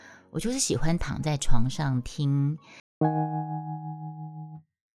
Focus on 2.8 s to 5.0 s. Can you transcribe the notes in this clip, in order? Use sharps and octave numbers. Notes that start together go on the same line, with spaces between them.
D#3 F#5 G#5